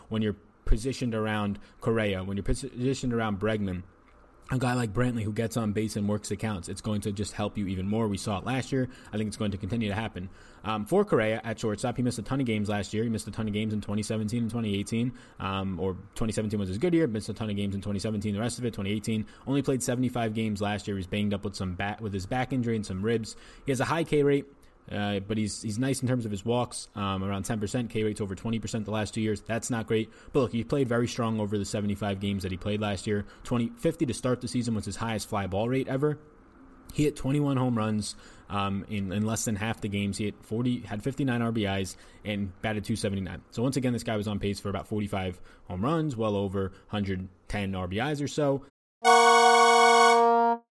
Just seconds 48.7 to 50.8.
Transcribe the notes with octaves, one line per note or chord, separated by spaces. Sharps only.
A#3 F#5 C#6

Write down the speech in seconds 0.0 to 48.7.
When you're positioned around Correa, when you're positioned around Bregman, a guy like Brantley who gets on base and works accounts, it's going to just help you even more. We saw it last year. I think it's going to continue to happen. Um, for Correa at shortstop, he missed a ton of games last year. He missed a ton of games in 2017 and 2018. Um, or 2017 was his good year, missed a ton of games in 2017. The rest of it, 2018, only played 75 games last year. He's banged up with some bat with his back injury and some ribs. He has a high K rate. Uh, but he's he's nice in terms of his walks, um, around 10%. K rate's over 20% the last two years. That's not great. But look, he played very strong over the 75 games that he played last year. 20, 50 to start the season was his highest fly ball rate ever. He hit 21 home runs um, in, in less than half the games. He hit 40, had 59 RBIs and batted 279. So once again, this guy was on pace for about 45 home runs, well over 110 RBIs or so.